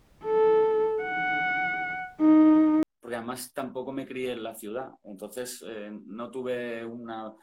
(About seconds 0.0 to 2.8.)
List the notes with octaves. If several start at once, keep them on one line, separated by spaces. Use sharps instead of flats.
A4
F#5
D#4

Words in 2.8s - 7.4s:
Porque además tampoco me crié en la ciudad. Entonces, eh, no tuve una,